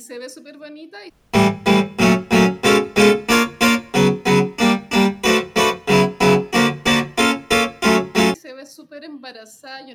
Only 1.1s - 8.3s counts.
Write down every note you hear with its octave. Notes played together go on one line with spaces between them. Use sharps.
A2 E3 G3
A2 E3 G3
A#2 F#3 A3 C#4
A#2 F#3 A3 C#4
B2 G#3 C#4 F4 A4
B2 G#3 C#4 F4 A4
A#3 D4 F4 A#4 C#5
A#3 D4 F4 A#4 C#5
C#3 F#3 B3
C#3 F#3 B3
G3 A#3 D4
G3 A#3 D4
F3 A3 D4 F#4 B4
F3 A3 D4 F#4 B4
C#3 F#3 B3 E4
C#3 F#3 B3 E4
D3 F3 A#3 D4 F#4
D3 F3 A#3 D4 F#4
A#3 C#4 F4 A4
A#3 C#4 F4 A4
F#3 A3 C#4 F4
F#3 A3 C#4 F4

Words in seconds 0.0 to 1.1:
se ve súper bonita y